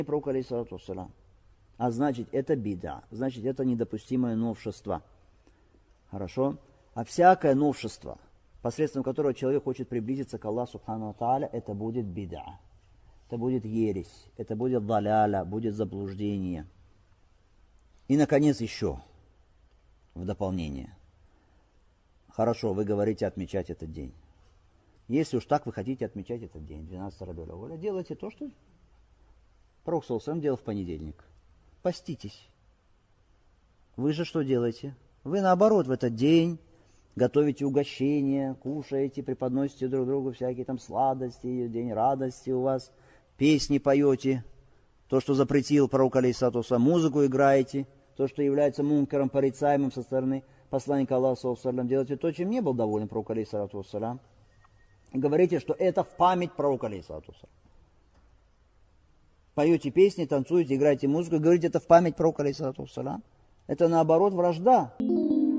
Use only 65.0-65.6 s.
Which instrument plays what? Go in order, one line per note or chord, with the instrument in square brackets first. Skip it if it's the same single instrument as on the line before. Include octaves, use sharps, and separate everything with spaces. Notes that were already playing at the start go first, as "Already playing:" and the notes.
Already playing: [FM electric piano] A3 C4
F4
D#4
D4
C4 D#4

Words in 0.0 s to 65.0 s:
пророка, алейхиссалату. А значит, это бида, значит, это недопустимое новшество. Хорошо? А всякое новшество, посредством которого человек хочет приблизиться к Аллаху Субхану Тааля, это будет бида. Это будет ересь, это будет даляля, будет заблуждение. И, наконец, еще в дополнение. Хорошо, вы говорите отмечать этот день. Если уж так вы хотите отмечать этот день, 12 Рабиуля Воля, делайте то, что Пророк сам делал в понедельник. Поститесь. Вы же что делаете? Вы наоборот в этот день готовите угощения, кушаете, преподносите друг другу всякие там сладости, день радости у вас, песни поете, то, что запретил пророк Алейсатуса, музыку играете, то, что является мункером, порицаемым со стороны посланника Аллаха, делайте то, чем не был доволен пророк Алейсатуса. Говорите, что это в память пророка Алейсатуса. Поете песни, танцуете, играете музыку, говорите, это в память пророка Алейсатуса. Это наоборот вражда